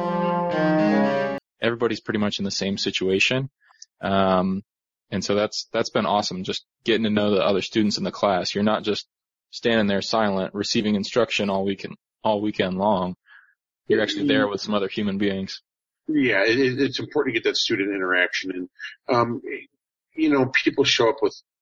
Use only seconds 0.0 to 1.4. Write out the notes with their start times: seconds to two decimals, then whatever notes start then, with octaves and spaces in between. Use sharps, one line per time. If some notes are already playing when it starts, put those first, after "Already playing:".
Already playing: F3 G3
0.51 D#3 F3
0.78 G#3
0.91 C#3
1.04 G3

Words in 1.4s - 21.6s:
everybody's pretty much in the same situation. Um, and so that's, that's been awesome. Just getting to know the other students in the class. You're not just standing there silent, receiving instruction all weekend, all weekend long you're actually there with some other human beings. Yeah, it, it's important to get that student interaction, and um, you know, people show up with